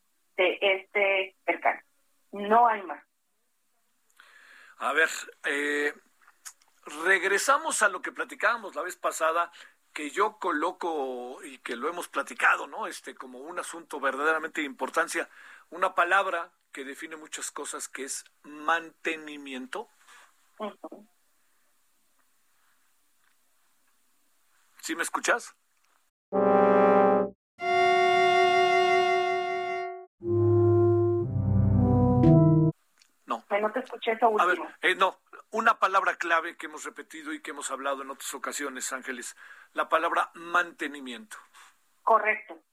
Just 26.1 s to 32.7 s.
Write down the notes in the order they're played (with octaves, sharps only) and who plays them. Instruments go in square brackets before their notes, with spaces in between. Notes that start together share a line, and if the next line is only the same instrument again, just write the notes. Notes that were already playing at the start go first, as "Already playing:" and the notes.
[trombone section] B1 G3 C4 G#4
[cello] F#4 F5
[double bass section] G#2 [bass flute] F4
[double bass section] B1 G2 C3
[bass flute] B3
[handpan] D#3 E4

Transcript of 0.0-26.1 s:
de este percance. No hay más. A ver, eh, regresamos a lo que platicábamos la vez pasada, que yo coloco y que lo hemos platicado, ¿no? Este como un asunto verdaderamente de importancia, una palabra que define muchas cosas que es mantenimiento. ¿Sí me escuchas?